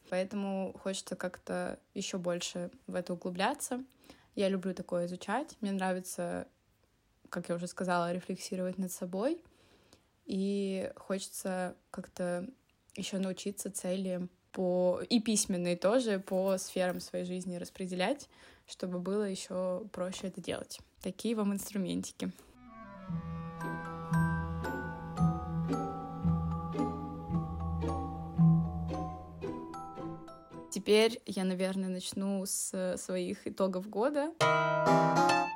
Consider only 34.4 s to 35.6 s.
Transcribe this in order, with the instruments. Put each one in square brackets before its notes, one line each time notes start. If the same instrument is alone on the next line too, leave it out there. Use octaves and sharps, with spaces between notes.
[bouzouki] D#3 E4
[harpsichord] C3 E3 G3
F3 C#4 D#4
[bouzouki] A5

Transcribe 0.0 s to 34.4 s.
Поэтому хочется как-то еще больше в это углубляться. Я люблю такое изучать. Мне нравится, как я уже сказала, рефлексировать над собой. И хочется как-то еще научиться цели по и письменные тоже по сферам своей жизни распределять, чтобы было еще проще это делать. Такие вам инструментики. Теперь я, наверное, начну с своих итогов года.